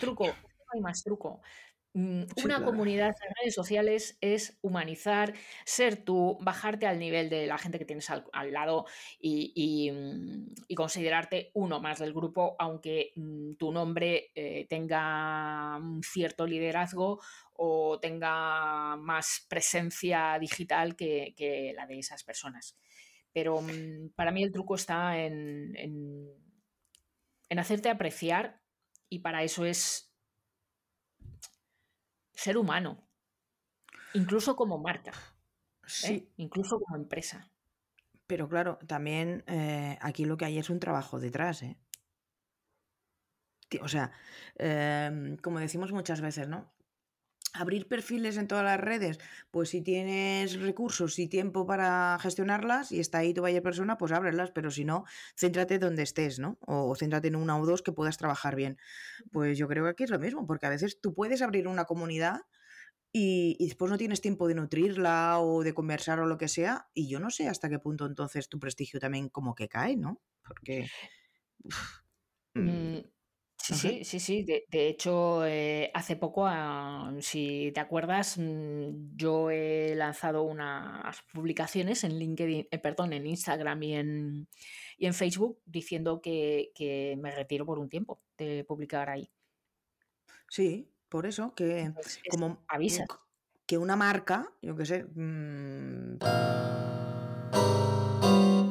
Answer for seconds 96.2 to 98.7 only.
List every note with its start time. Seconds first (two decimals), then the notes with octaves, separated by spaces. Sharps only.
96.21 A1 B2 F5
97.53 G#2 C3 D4 B4 A#5
98.22 G3 B3 C#4 F4 C5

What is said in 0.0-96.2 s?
truco, no hay más truco. Mm, una comunidad en redes sociales es humanizar, ser tú, bajarte al nivel de la gente que tienes al, lado mm, y, considerarte uno más del grupo, aunque mm, tu nombre eh, tenga un cierto liderazgo o tenga más presencia digital que, la de esas personas. Pero para mí el truco está en, en hacerte apreciar y para eso es ser humano, incluso como marca, ¿eh? sí. incluso como empresa. Pero claro, también eh, aquí lo que hay es un trabajo detrás, ¿eh? O sea, em, como decimos muchas veces, ¿no? Abrir perfiles en todas las redes, pues si tienes recursos y tiempo para gestionarlas y está ahí tu vaya persona, pues ábrelas, pero si no, céntrate donde estés, ¿no? O céntrate en una o dos que puedas trabajar bien. Pues yo creo que aquí es lo mismo, porque a veces tú puedes abrir una comunidad y, después no tienes tiempo de nutrirla o de conversar o lo que sea, y yo no sé hasta qué punto entonces tu prestigio también como que cae, ¿no? Porque... Mm, Sí, sí, sí, sí. De, hecho, eh, hace poco, ah, si te acuerdas, mm, yo he lanzado unas publicaciones en LinkedIn, eh, perdón, en Instagram y en, y en Facebook diciendo que, que, me retiro por un tiempo de publicar ahí. Sí, por eso que como avisa que una marca, yo qué sé, mm,